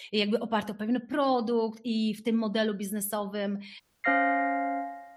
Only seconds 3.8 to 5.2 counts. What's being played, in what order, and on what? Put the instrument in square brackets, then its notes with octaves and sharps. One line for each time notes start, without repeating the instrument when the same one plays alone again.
[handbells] C#4 C5 F5 F6 A#6 C7